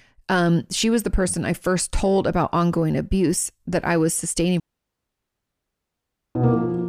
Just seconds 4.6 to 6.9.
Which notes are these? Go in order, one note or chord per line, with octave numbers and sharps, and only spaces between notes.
B2
A#3
F3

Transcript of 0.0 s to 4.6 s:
Um, she was the person I first told about ongoing abuse that I was sustaining